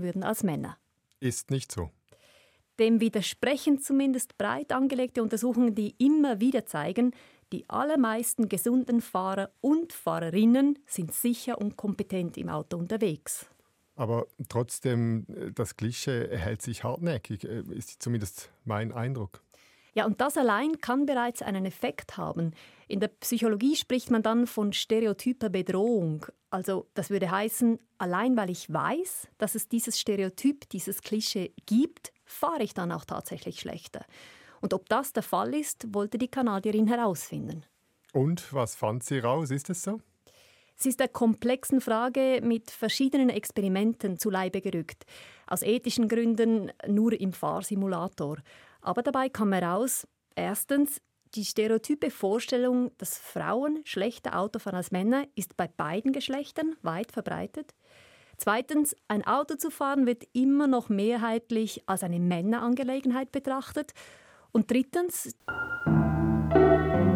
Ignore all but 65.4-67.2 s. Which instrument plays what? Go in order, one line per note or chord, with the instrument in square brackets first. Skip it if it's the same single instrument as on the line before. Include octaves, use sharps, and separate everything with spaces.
[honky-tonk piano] F6
[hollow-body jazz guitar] D#2 [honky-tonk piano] A2
[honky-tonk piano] F#4 E5
[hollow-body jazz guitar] G2 F3 C4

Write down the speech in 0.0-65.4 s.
würden als Männer. Ist nicht so. Dem widersprechen zumindest breit angelegte Untersuchungen, die immer wieder zeigen, die allermeisten gesunden Fahrer und Fahrerinnen sind sicher und kompetent im Auto unterwegs. Aber trotzdem, äh, das Klischee hält sich hartnäckig, äh, ist zumindest mein Eindruck. Ja, und das allein kann bereits einen Effekt haben. In der Psychologie spricht man dann von stereotyper Bedrohung. Also das würde heißen, allein weil ich weiß, dass es dieses Stereotyp, dieses Klischee gibt, fahre ich dann auch tatsächlich schlechter. Und ob das der Fall ist, wollte die Kanadierin herausfinden. Und was fand sie raus? Ist es so? Sie ist der komplexen Frage mit verschiedenen Experimenten zu Leibe gerückt. Aus ethischen Gründen nur im Fahrsimulator. Aber dabei kam heraus, erstens, die stereotype Vorstellung, dass Frauen schlechter Auto fahren als Männer, ist bei beiden Geschlechtern weit verbreitet. Zweitens, ein Auto zu fahren wird immer noch mehrheitlich als eine Männerangelegenheit betrachtet. Und drittens,